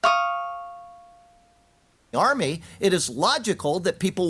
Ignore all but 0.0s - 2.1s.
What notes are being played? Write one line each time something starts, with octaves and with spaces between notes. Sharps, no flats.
F5 C#6 D#6